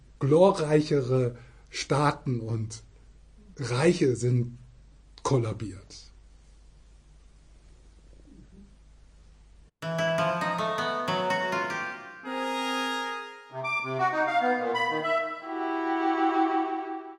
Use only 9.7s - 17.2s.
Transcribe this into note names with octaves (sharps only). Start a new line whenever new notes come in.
E3
E4
F3
D#4
A3
B3
F#3
F#4
F4
G4
C4 G#4 A#4
C3
D6
C3
F#4
D#4
F5
B3
A#2
B5
D#3
E5
E4 F#4 G4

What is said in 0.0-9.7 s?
glorreichere Staaten und Reiche sind kollabiert.